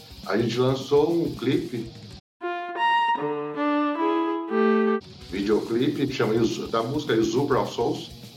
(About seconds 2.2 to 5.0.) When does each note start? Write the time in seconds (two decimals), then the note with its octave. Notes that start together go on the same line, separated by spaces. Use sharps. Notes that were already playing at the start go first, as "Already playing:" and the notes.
2.42 F4
2.78 A#5
3.18 D3
3.57 D4
3.97 E4 G#4
4.50 A3 G4